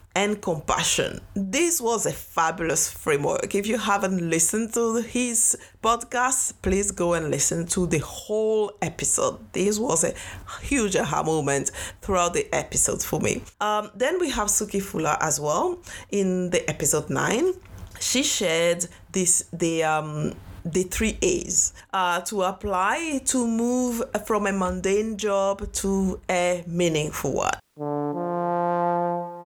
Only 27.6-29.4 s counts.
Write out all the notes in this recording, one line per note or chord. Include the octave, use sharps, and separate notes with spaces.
D3
F3